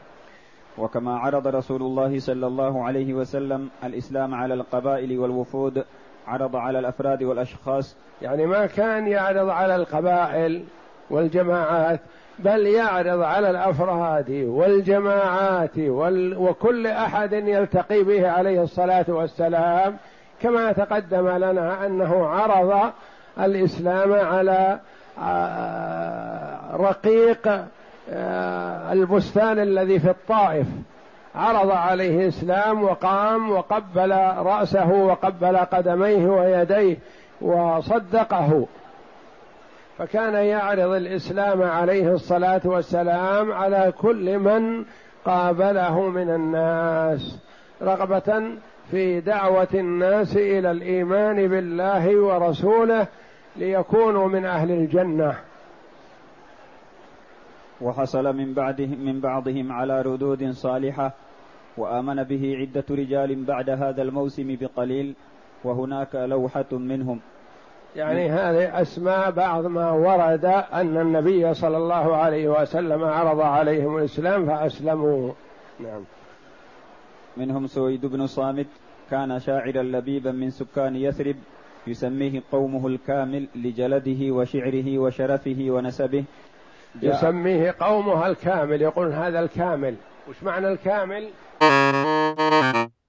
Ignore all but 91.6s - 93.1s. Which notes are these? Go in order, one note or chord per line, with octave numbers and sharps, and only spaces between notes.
D#3
C#3
C#3
D#3
D#3
D#3
C3
A#2